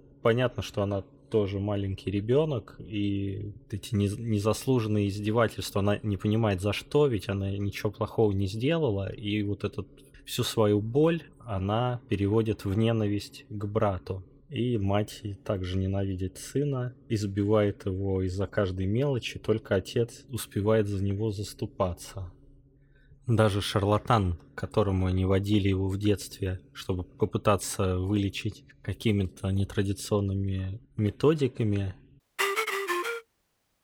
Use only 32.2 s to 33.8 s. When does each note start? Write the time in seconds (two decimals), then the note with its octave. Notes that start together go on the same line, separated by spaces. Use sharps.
32.39 G4
32.56 A4
32.67 A4
32.71 G4
32.87 F4
33.04 A#4